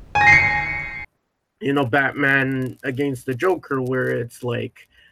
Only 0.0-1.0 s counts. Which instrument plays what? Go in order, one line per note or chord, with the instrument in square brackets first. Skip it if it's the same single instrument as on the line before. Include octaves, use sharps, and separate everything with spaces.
[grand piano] G#5
A#6
C7
C#7